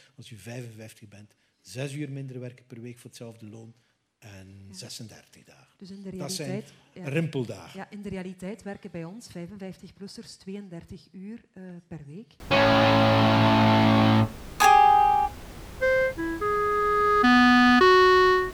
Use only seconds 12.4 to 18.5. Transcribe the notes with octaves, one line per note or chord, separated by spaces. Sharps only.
A2 C#4
G4 G#4 G#5 D#6
C5
E4
G#4
B3
F#4